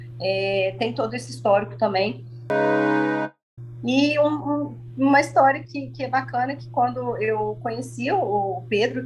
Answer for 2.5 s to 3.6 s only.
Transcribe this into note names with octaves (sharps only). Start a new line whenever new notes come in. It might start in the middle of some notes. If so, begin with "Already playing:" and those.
Already playing: C#3 G#3 D#4 B4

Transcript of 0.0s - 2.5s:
é, tem todo esse histórico também.